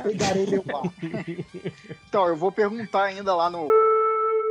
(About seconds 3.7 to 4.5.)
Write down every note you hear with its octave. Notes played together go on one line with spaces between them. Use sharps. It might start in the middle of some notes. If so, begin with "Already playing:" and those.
Already playing: A4